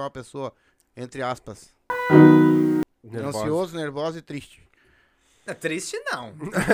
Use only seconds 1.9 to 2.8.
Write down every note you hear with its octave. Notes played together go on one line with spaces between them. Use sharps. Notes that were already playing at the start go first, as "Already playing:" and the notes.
Already playing: B4
D#3 F#3 B3 D#4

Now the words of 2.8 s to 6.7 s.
Nervosa. ansioso, nervosa e triste? Não, triste não.